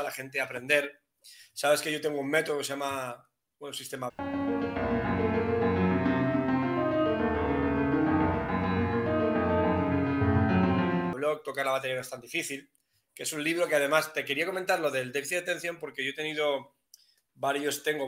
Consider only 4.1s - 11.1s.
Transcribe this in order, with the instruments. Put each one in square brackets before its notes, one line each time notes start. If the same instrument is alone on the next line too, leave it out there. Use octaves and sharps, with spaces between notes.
[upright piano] C#4
C#4
A#3
A#3
C2
A#2
F#2
A3
A#3
A#2
F#2
F#3
C3
C3
C3
C3
C4
F4
D#4
D#4
A3
D#2
C#2
C#3
A3
C#3
D#3
F2
C2
A#3
F#2
F#2
A#2
A#2
D#4
A3
F2
D#4
F#2
C#3
C#3
C#3
A2
A2
F#3
C4
F3